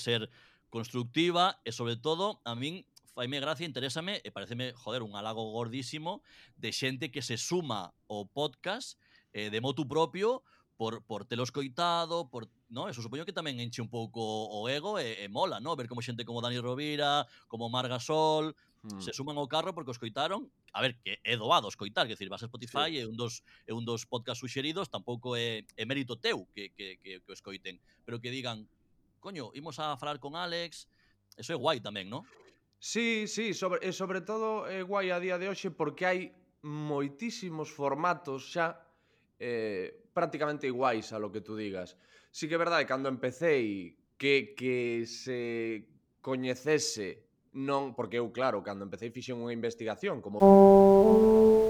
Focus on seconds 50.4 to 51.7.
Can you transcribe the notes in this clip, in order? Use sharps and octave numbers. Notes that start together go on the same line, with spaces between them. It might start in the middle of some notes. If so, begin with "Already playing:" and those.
Already playing: G3
A3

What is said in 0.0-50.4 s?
ser constructiva e, sobre todo, a min faime gracia, interésame e pareceme, joder, un halago gordísimo de xente que se suma ao podcast eh, de motu propio por, por telo coitado, por no? Eso supoño que tamén enche un pouco o ego e, e mola, no? Ver como xente como Dani Rovira, como Marga Sol, hmm. se suman ao carro porque o coitaron. A ver, que é doado escoitar, que decir, vas a Spotify sí. e un dos é un dos podcast suxeridos, tampouco é, é mérito teu que, que, que, que o escoiten, pero que digan, coño, imos a falar con Alex, eso é guai tamén, no? Sí, sí, sobre, e sobre todo é guai a día de hoxe porque hai moitísimos formatos xa eh, prácticamente iguais a lo que tú digas. Sí que é verdade, cando empecéi que, que se coñecese non, porque eu claro, cando empecéi fixen unha investigación, como